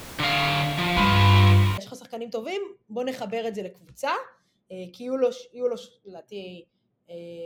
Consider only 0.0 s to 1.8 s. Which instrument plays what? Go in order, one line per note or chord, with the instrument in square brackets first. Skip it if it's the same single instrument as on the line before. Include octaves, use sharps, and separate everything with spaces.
[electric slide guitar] D3 F5
F3
[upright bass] G2 [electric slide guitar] F4 B4